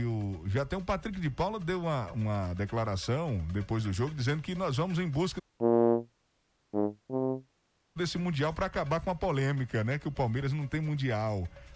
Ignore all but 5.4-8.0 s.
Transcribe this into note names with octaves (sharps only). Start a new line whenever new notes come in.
A#2
G#2
C3